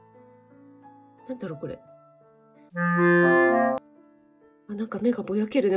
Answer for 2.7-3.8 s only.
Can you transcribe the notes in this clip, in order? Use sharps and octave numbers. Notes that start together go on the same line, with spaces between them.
F3
F4
C3
A#3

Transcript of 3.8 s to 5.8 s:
あ、なんか目がぼやけるね。